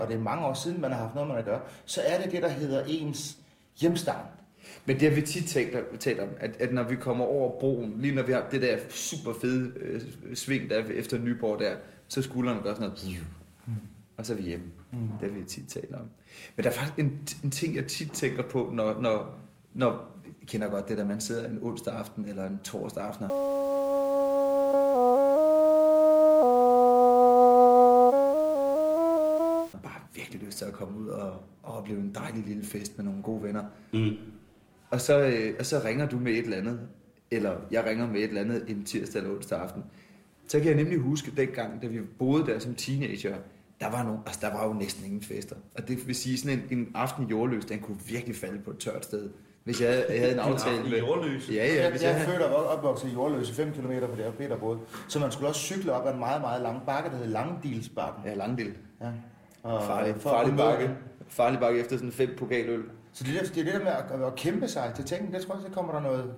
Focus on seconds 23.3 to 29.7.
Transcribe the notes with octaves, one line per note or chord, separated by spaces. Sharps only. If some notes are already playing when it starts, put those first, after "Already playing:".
Already playing: C#4
C#4
B3
C#4
D#4
B3
C#4
D#4
C#4
D#4
E4
D#4
E4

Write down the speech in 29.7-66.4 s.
har bare virkelig lyst til at komme ud og, og opleve en dejlig lille fest med nogle gode venner. Mm. Og så, øh, og så ringer du med et eller andet, eller jeg ringer med et eller andet en tirsdag eller onsdag aften. Så kan jeg nemlig huske dengang, da vi boede der som teenager, der var, nogle, altså, der var jo næsten ingen fester. Og det vil sige, sådan en, en aften i jordløs, den kunne virkelig falde på et tørt sted. Hvis jeg, jeg havde en aftale med... Jordløse? Ja, ja, Jeg, hvis jeg jeg, havde, født og opvokset i Jordløse, 5 km fra der Peter boede. Så man skulle også cykle op ad en meget, meget lang bakke, der hed Langdilsbakken. Ja, Langdel. Ja. Og Farlig, farlig bakke. Farlig bakke efter sådan fem pokaløl. Så det, der, det er det der med at, at kæmpe sig til tingene, det tror jeg, så kommer der, noget,